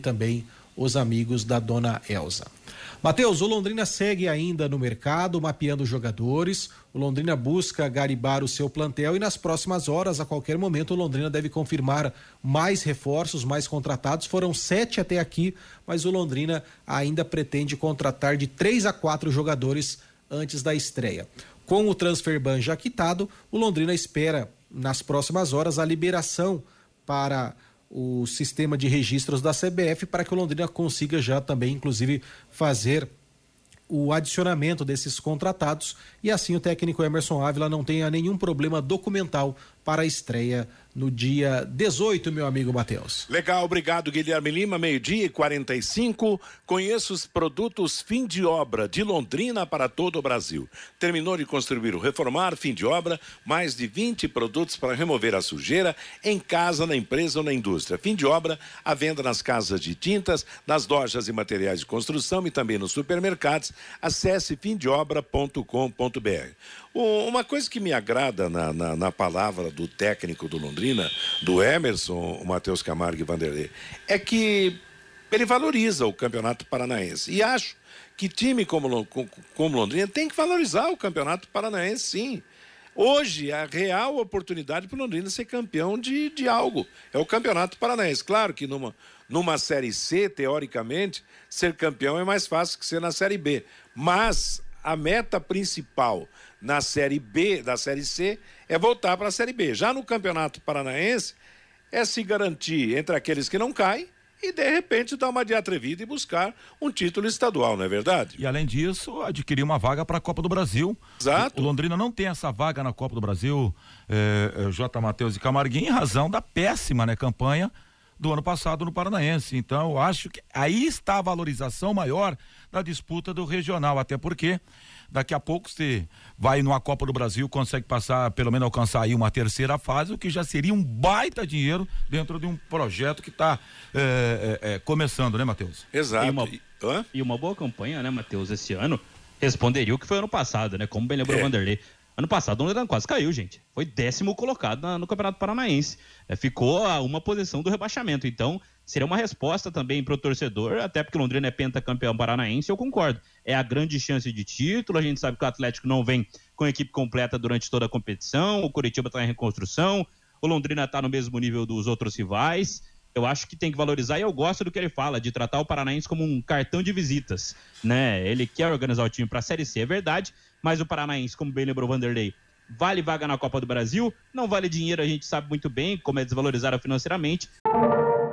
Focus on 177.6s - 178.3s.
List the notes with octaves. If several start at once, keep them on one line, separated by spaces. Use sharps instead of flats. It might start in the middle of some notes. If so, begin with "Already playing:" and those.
A4
A#3
D5
A#4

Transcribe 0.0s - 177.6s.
e também os amigos da dona Elza. Mateus, o Londrina segue ainda no mercado, mapeando jogadores. O Londrina busca garibar o seu plantel e nas próximas horas, a qualquer momento, o Londrina deve confirmar mais reforços, mais contratados. Foram sete até aqui, mas o Londrina ainda pretende contratar de três a quatro jogadores antes da estreia. Com o transfer ban já quitado, o Londrina espera nas próximas horas a liberação para o sistema de registros da CBF para que o Londrina consiga já também, inclusive, fazer o adicionamento desses contratados e assim o técnico Emerson Ávila não tenha nenhum problema documental para a estreia no dia 18, meu amigo Matheus. Legal, obrigado Guilherme Lima, meio-dia e 45. Conheça os produtos fim de obra de Londrina para todo o Brasil. Terminou de construir ou reformar, fim de obra, mais de 20 produtos para remover a sujeira em casa, na empresa ou na indústria. Fim de obra, a venda nas casas de tintas, nas lojas e materiais de construção e também nos supermercados. Acesse fimdeobra.com.br. Uma coisa que me agrada na, na, na, palavra do técnico do Londrina, do Emerson, o Matheus Camargo e Vanderlei, é que ele valoriza o campeonato paranaense. E acho que time como, como Londrina tem que valorizar o campeonato paranaense, sim. Hoje, a real oportunidade para o Londrina ser campeão de, de algo é o Campeonato Paranaense. Claro que numa, numa Série C, teoricamente, ser campeão é mais fácil que ser na Série B. Mas a meta principal na Série B, da Série C, é voltar para a Série B. Já no Campeonato Paranaense, é se garantir entre aqueles que não caem e de repente dar uma de atrevida e buscar um título estadual, não é verdade? E além disso, adquirir uma vaga para a Copa do Brasil. Exato. O, Londrina não tem essa vaga na Copa do Brasil, eh, J. Matheus e Camarguinho, em razão da péssima né, campanha do ano passado no Paranaense. Então, eu acho que aí está a valorização maior da disputa do regional, até porque daqui a pouco você vai numa Copa do Brasil, consegue passar, pelo menos alcançar aí uma terceira fase, o que já seria um baita dinheiro dentro de um projeto que está é, é, é, começando, né, Matheus? Exato. E uma, e uma boa campanha, né, Matheus, esse ano responderia o que foi ano passado, né? Como bem lembrou o Vanderlei. Ano passado o Londrina quase caiu, gente. Foi décimo colocado na, no Campeonato Paranaense. É, ficou a uma posição do rebaixamento. Então, seria uma resposta também para o torcedor, até porque o Londrina é pentacampeão paranaense, eu concordo. É a grande chance de título. A gente sabe que o Atlético não vem com a equipe completa durante toda a competição. O Curitiba está em reconstrução. O Londrina está no mesmo nível dos outros rivais eu acho que tem que valorizar e eu gosto do que ele fala, de tratar o Paranaense como um cartão de visitas, né? Ele quer organizar o time para a Série C, é verdade, mas o Paranaense, como bem lembrou o Vanderlei, vale vaga na Copa do Brasil, não vale dinheiro, a gente sabe muito bem como é desvalorizado financeiramente,